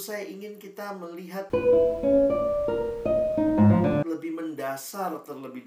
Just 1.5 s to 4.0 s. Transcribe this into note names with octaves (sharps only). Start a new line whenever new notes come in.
B4
E4
C#4
D5
A#4
D#5
D#4
G#2
F3
D3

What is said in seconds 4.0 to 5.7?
lebih mendasar terlebih